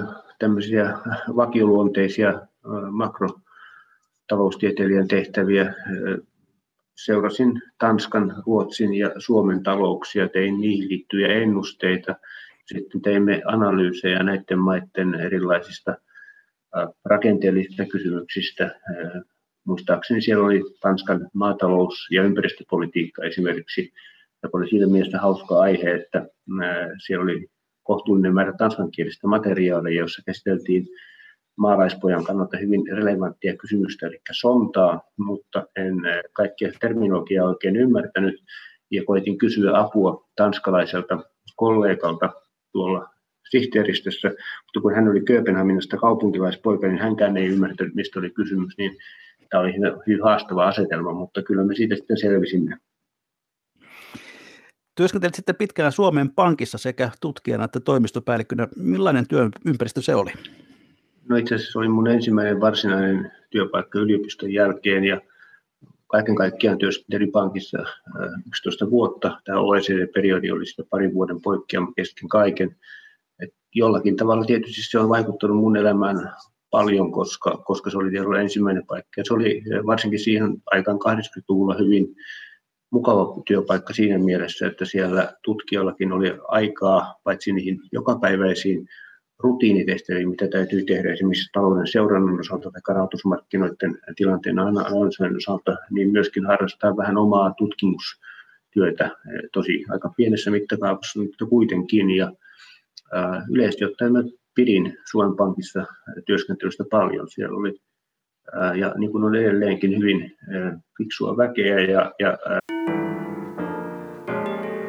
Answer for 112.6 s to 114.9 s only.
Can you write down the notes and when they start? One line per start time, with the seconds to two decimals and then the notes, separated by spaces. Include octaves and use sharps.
112.69 E4
112.87 G#1 G2 E3 A3 F4
113.58 F2 D3 F3 A#3
114.28 A#2 F3 G#3 C#4 F#4
114.46 G4
114.63 A4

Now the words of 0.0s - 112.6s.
tämmöisiä vakioluonteisia makrotaloustieteilijän tehtäviä. Seurasin Tanskan, Ruotsin ja Suomen talouksia, tein niihin liittyviä ennusteita sitten teimme analyysejä näiden maiden erilaisista rakenteellisista kysymyksistä. Muistaakseni siellä oli Tanskan maatalous- ja ympäristöpolitiikka esimerkiksi, joka oli siinä mielessä hauska aihe, että siellä oli kohtuullinen määrä tanskankielistä materiaalia, jossa käsiteltiin maalaispojan kannalta hyvin relevanttia kysymystä, eli sontaa, mutta en kaikkia terminologiaa oikein ymmärtänyt ja koitin kysyä apua tanskalaiselta kollegalta tuolla sihteeristössä, mutta kun hän oli Kööpenhaminasta kaupunkilaispoika, niin hänkään ei ymmärtänyt, mistä oli kysymys, niin tämä oli hyvin haastava asetelma, mutta kyllä me siitä sitten selvisimme. Työskentelit sitten pitkään Suomen Pankissa sekä tutkijana että toimistopäällikkönä. Millainen työympäristö se oli? No itse asiassa se oli mun ensimmäinen varsinainen työpaikka yliopiston jälkeen ja kaiken kaikkiaan työskentelin pankissa 11 vuotta. Tämä OECD-periodi oli sitten parin vuoden poikkeama kesken kaiken. Jollakin tavalla tietysti se on vaikuttanut mun elämään paljon, koska, koska se oli ollut ensimmäinen paikka. Ja se oli varsinkin siihen aikaan 80-luvulla hyvin mukava työpaikka siinä mielessä, että siellä tutkijallakin oli aikaa paitsi niihin jokapäiväisiin rutiinitehtäviin, mitä täytyy tehdä esimerkiksi talouden seurannan osalta tai rahoitusmarkkinoiden tilanteen analysoinnin osalta, niin myöskin harrastaa vähän omaa tutkimustyötä, tosi aika pienessä mittakaavassa, mutta kuitenkin. Ja yleisesti ottaen mä pidin Suomen Pankissa työskentelystä paljon. Siellä oli ja niin kuin on edelleenkin hyvin fiksua väkeä ja, ja